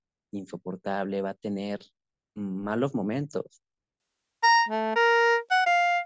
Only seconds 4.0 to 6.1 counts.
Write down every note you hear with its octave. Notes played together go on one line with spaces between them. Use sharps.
A#5
A3
A#4
F#5
F5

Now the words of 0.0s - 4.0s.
insoportable, va a tener malos momentos,